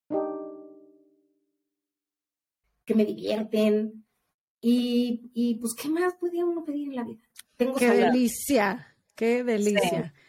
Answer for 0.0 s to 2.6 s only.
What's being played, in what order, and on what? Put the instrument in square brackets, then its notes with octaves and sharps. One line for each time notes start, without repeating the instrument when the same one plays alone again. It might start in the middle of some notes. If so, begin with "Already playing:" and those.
[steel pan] D4 D#4 G4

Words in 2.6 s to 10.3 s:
que me divierten. Y, pues, ¿qué más puede uno pedir en la vida? Tengo qué delicia, qué delicia.